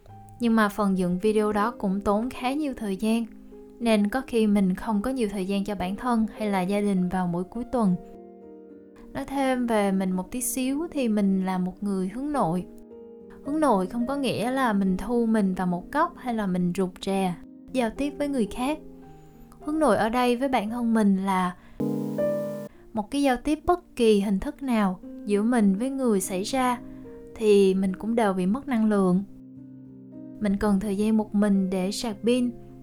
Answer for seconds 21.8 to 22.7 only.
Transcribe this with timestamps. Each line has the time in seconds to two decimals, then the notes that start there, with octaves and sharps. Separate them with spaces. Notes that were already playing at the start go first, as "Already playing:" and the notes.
Already playing: D3 G#3 B3 A#4
22.18 D5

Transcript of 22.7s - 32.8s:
một cái giao tiếp bất kỳ hình thức nào giữa mình với người xảy ra, thì mình cũng đều bị mất năng lượng. Mình cần thời gian một mình để sạc pin.